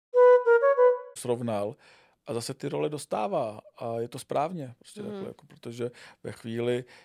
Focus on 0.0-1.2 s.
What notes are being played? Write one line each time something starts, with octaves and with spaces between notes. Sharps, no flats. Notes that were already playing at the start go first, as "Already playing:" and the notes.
B4
A#4
C#5
B4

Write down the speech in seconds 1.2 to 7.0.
srovnal a zase ty role dostává a je to správně, prostě Mhm. takhle, jako, protože ve chvíli,